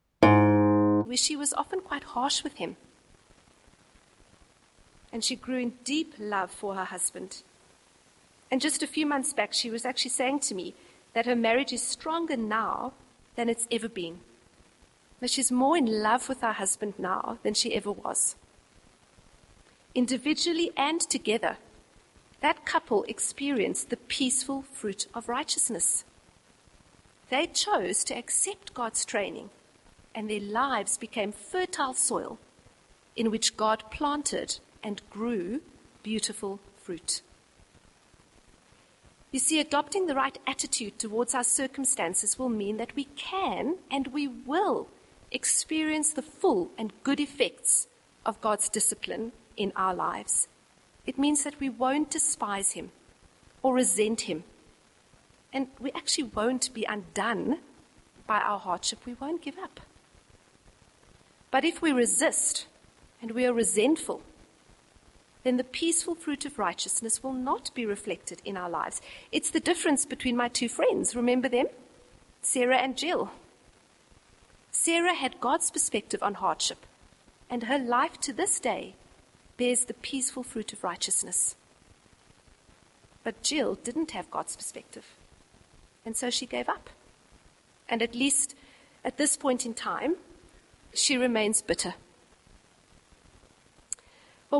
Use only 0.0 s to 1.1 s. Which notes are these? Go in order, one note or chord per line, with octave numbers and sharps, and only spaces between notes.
G#2